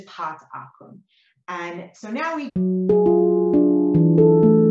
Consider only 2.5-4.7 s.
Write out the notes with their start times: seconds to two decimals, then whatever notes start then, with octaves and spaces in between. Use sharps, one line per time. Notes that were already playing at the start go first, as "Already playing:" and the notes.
2.56 F#3
2.89 G#4
3.06 F4
3.54 D4
3.95 E3
4.18 A4
4.43 A3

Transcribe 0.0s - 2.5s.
pat akum. And so now we